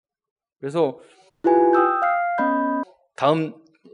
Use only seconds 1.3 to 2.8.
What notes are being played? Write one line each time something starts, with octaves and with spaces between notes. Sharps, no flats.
E4 F4 G4 B4 G#5
G5 D#6 E6 G6
F5 F6 C7
B3 C#4 D#5 B5 G6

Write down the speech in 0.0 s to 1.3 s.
그래서